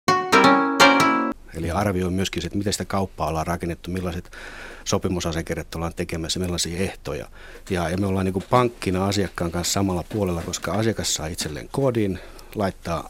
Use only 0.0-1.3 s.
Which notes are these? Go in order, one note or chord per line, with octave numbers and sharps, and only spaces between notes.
F#4
G3 C4 E4 A#4
C#4
A#3 C#4 F#4 A#4 C5 D5
E4